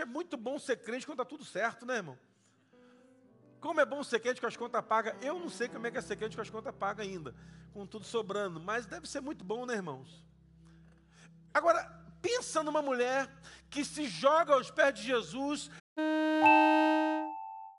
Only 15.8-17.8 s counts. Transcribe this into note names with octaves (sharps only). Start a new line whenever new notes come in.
D#4
G5 A5 E7